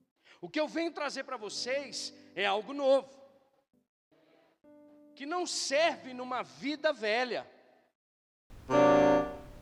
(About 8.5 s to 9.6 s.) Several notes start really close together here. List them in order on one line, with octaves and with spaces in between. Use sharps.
C3 A#3 D4 F#3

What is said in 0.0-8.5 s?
O que eu venho trazer para vocês é algo novo, que não serve numa vida velha,